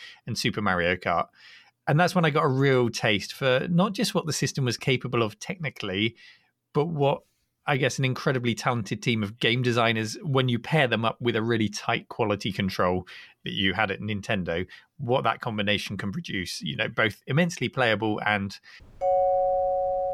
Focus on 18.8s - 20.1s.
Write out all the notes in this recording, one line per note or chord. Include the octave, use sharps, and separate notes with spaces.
C#5 F#5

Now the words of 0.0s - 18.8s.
and Super Mario Kart and that's when I got a real taste for not just what the system was capable of technically, but what I guess an incredibly talented team of game designers, when you pair them up with a really tight quality control that you had at Nintendo, what that combination can produce, you know, both immensely playable and